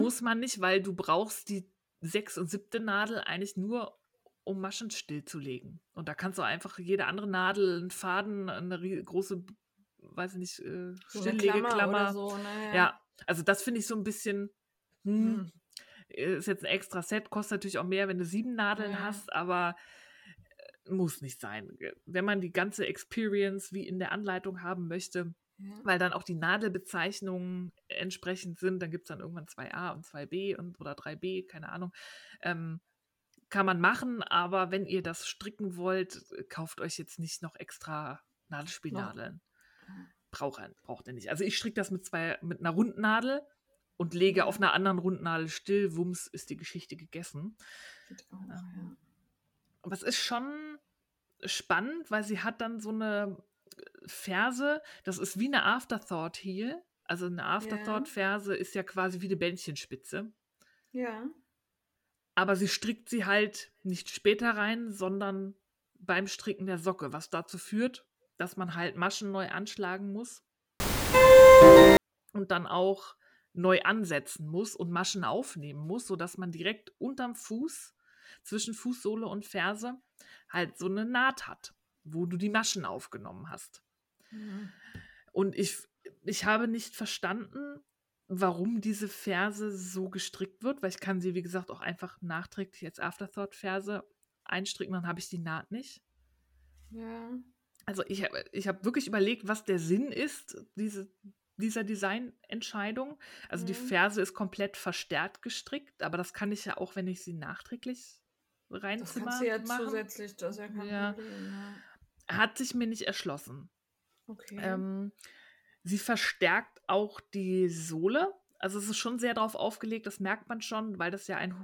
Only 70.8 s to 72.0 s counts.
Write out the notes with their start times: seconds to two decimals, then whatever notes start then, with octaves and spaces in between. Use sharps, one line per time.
71.14 C5 A5
71.61 G3 E4
71.76 A#4 A#5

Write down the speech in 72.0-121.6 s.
und dann auch neu ansetzen muss und Maschen aufnehmen muss, sodass man direkt unterm Fuß, zwischen Fußsohle und Ferse, halt so eine Naht hat, wo du die Maschen aufgenommen hast. Mhm. Und ich, ich habe nicht verstanden, warum diese Verse so gestrickt wird, weil ich kann sie, wie gesagt, auch einfach nachträglich als Afterthought-Verse einstricken, dann habe ich die Naht nicht. Ja. Also ich, ich habe wirklich überlegt, was der Sinn ist, diese dieser Designentscheidung. Also mhm. die Ferse ist komplett verstärkt gestrickt, aber das kann ich ja auch, wenn ich sie nachträglich reinzimmer das kannst du ja machen. zusätzlich, das ist ja kein ja. Problem. Ja. Hat sich mir nicht erschlossen. Okay. Ähm, sie verstärkt auch die Sohle. Also es ist schon sehr darauf aufgelegt, das merkt man schon, weil das ja ein